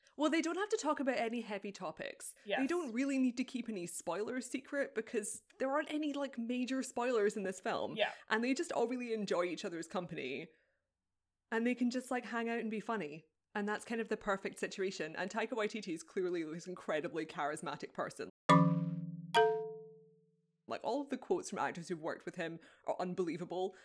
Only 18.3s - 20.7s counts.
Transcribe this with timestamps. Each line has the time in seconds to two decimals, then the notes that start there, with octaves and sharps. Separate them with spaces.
18.49 D#3 F3 C#4 B5 D6
19.35 A4 F5 A#5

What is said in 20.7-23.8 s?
Like all of the quotes from actors who've worked with him are unbelievable.